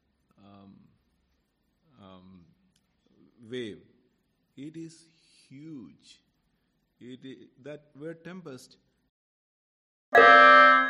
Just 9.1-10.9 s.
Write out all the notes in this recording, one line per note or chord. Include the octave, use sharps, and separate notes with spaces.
C4 A#4 D5 F5 G#6